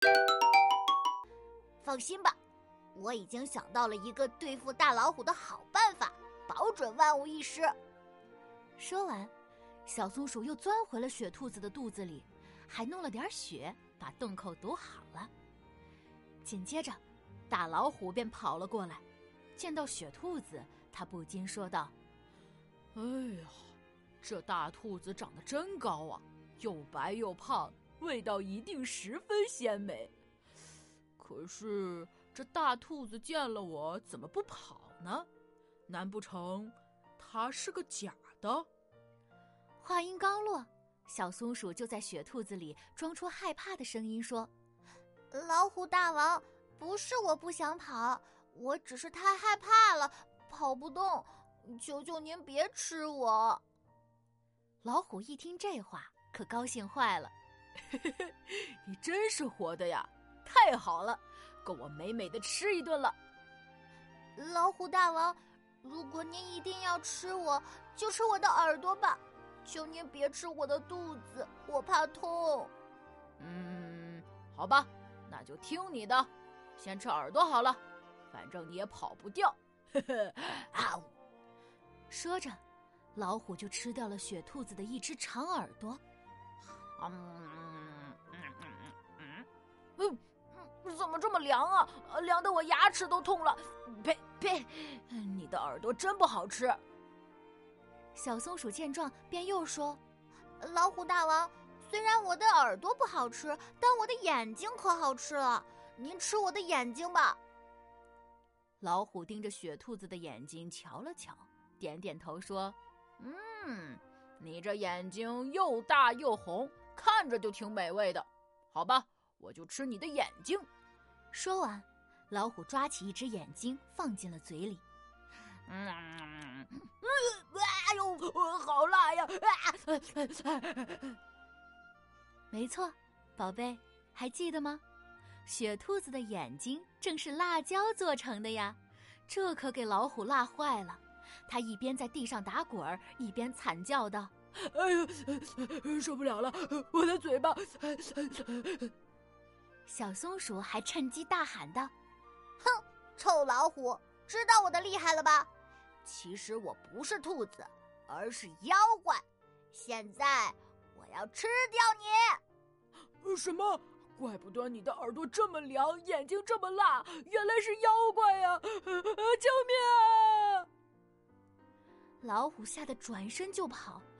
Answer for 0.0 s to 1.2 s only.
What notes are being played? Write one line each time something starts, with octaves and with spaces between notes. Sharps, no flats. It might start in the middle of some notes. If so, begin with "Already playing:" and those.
G4 B4 E5 G5 G6
F#6
E6
A#5
G5
B5
C#6
B5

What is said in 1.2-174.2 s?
：“放心吧，我已经想到了一个对付大老虎的好办法，保准万无一失。”说完，小松鼠又钻回了雪兔子的肚子里，还弄了点雪，把洞口堵好了。紧接着。大老虎便跑了过来，见到雪兔子，他不禁说道：“哎呀，这大兔子长得真高啊，又白又胖，味道一定十分鲜美。可是这大兔子见了我怎么不跑呢？难不成它是个假的？”话音刚落，小松鼠就在雪兔子里装出害怕的声音说：“老虎大王。”不是我不想跑，我只是太害怕了，跑不动。求求您别吃我！老虎一听这话，可高兴坏了。你真是活的呀，太好了，够我美美的吃一顿了。老虎大王，如果您一定要吃我，就吃我的耳朵吧。求您别吃我的肚子，我怕痛。嗯，好吧，那就听你的。先吃耳朵好了，反正你也跑不掉。呵呵，啊呜！说着，老虎就吃掉了雪兔子的一只长耳朵。嗯嗯嗯嗯嗯，怎么这么凉啊？凉的我牙齿都痛了。呸呸！你的耳朵真不好吃。小松鼠见状，便又说：“老虎大王，虽然我的耳朵不好吃，但我的眼睛可好吃了。”您吃我的眼睛吧。老虎盯着雪兔子的眼睛瞧了瞧，点点头说：“嗯，你这眼睛又大又红，看着就挺美味的。好吧，我就吃你的眼睛。说完，老虎抓起一只眼睛放进了嘴里。嗯，哎呦，好辣呀！啊没错，宝贝，还记得吗？雪兔子的眼睛正是辣椒做成的呀，这可给老虎辣坏了。它一边在地上打滚儿，一边惨叫道：“哎呦，受不了了，我的嘴巴！”小松鼠还趁机大喊道：“哼，臭老虎，知道我的厉害了吧？其实我不是兔子，而是妖怪。现在我要吃掉你！”什么？怪不得你的耳朵这么凉，眼睛这么辣，原来是妖怪呀！救命啊！老虎吓得转身就跑，